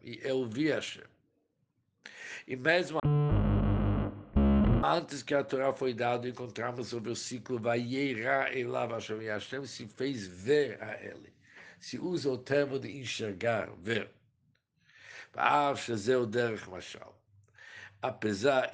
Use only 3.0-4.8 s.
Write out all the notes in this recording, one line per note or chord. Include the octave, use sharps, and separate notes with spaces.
D3
G1 G#2
C#2 G#3
F#1 B1 A#2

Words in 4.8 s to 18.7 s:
antes que a Torá foi dada, encontramos o versículo Va'yeira Elav Hashem, e Hashem se fez ver a ele. Se usa o termo de enxergar, ver. Apesar,